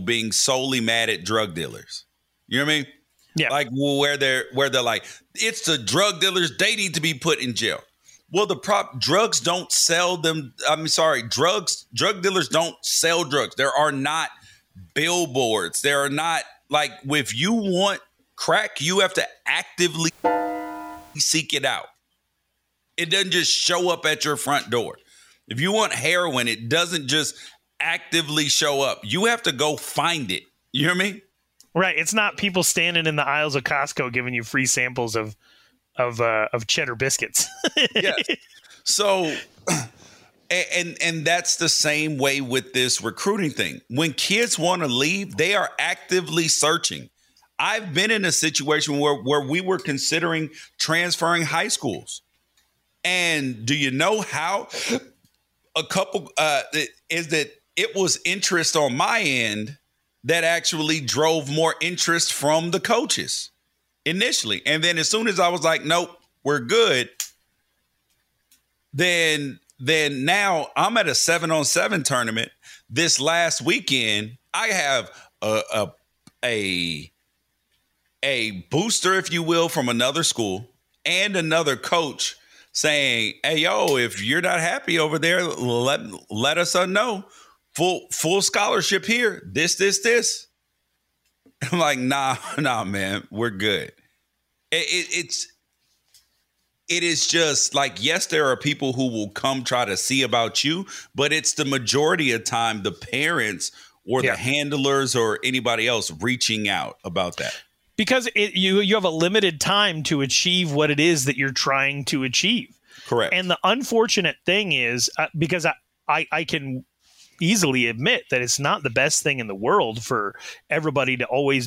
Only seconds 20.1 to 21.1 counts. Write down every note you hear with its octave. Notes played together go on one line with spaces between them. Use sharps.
D#4 B4 F5 A5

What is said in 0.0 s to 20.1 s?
being solely mad at drug dealers. You know what I mean? Yeah. Like where they're where they're like, it's the drug dealers, they need to be put in jail. Well, the prop drugs don't sell them. I'm sorry, drugs, drug dealers don't sell drugs. There are not billboards. There are not like if you want crack, you have to actively